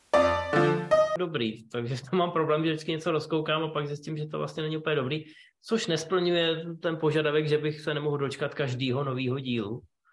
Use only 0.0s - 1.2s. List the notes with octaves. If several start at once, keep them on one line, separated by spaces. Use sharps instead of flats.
F2 D5
D3 F3
D#5